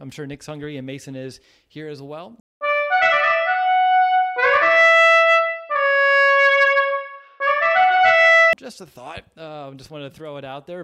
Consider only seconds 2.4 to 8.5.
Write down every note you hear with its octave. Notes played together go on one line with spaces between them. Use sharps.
D5
F#5
E5
D5
E5
F#5
B4
C#5
D5
E5
D5
C#5
C#5
D5
E5
F#5
F#5
E5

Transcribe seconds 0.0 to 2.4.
I'm sure Nick's hungry and Mason is here as well.